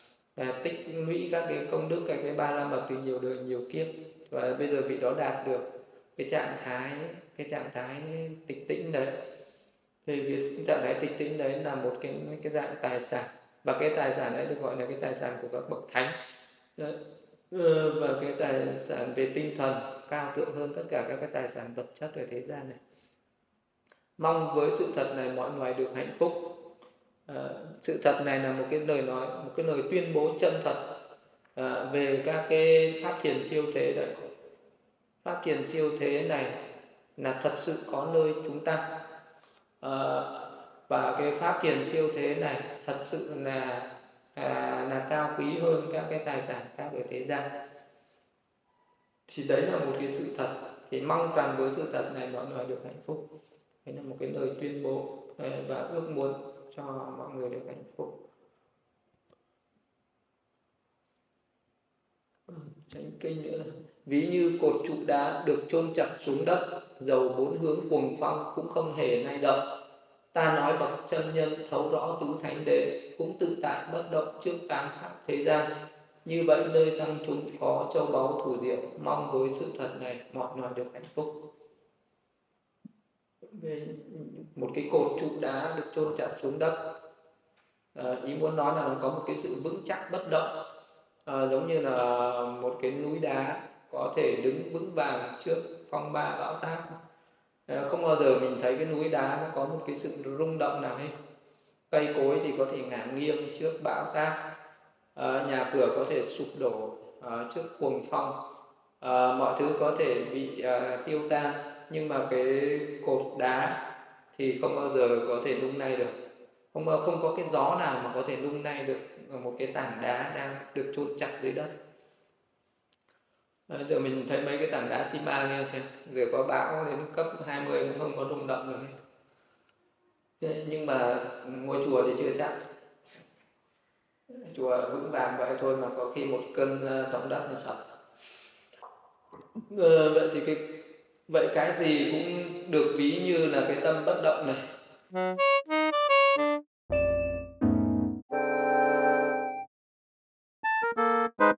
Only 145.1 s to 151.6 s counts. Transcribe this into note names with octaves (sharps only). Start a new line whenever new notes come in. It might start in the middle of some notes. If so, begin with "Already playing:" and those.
F#3
C#5
D#4
D5
C#5
D4
A1 F2 D5 E7
E2 G#2 A3 B3 C#4 D#4
G#2 D3 C4 G5
A5
A#4
A#3 A4
G#3 D#4 B4 C5